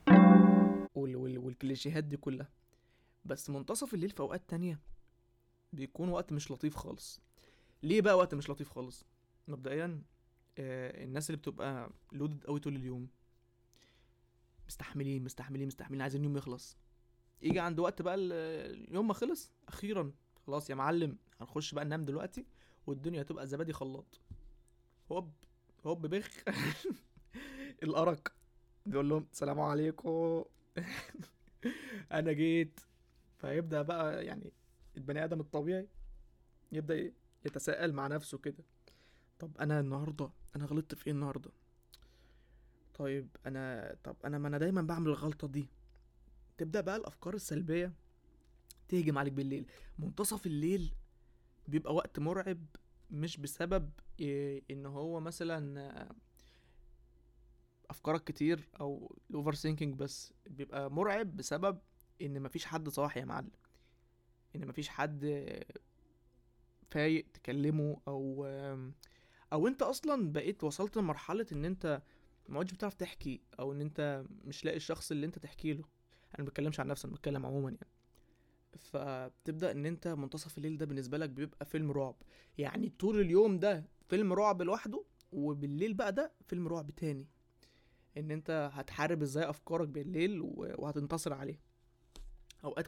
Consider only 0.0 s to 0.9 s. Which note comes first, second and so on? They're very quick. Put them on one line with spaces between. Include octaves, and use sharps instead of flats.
D4 F#3 G#3 G4